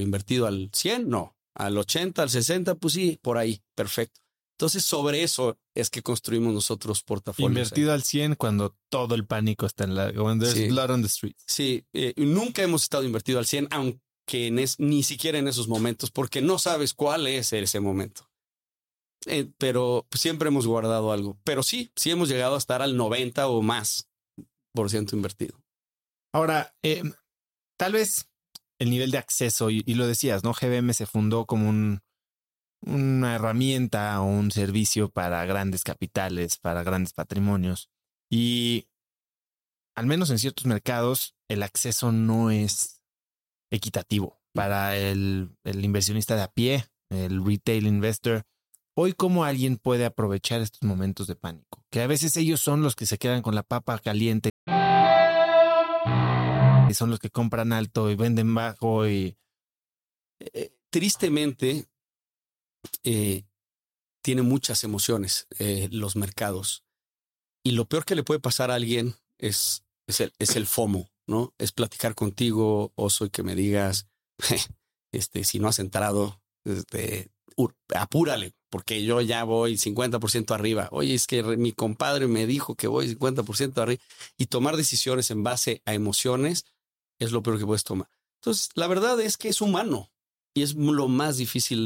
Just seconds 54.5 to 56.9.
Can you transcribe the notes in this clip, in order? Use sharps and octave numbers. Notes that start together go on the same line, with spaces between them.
F3 G4
E4
B1
C2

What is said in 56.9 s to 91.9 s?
y son los que compran alto y venden bajo y... Eh, tristemente, eh, tiene muchas emociones eh, los mercados. Y lo peor que le puede pasar a alguien es, es, el, es el FOMO, ¿no? Es platicar contigo, o soy que me digas, este, si no has entrado, este, apúrale, porque yo ya voy 50% arriba. Oye, es que mi compadre me dijo que voy 50% arriba. Y tomar decisiones en base a emociones es lo peor que puedes tomar. Entonces, la verdad es que es humano y es lo más difícil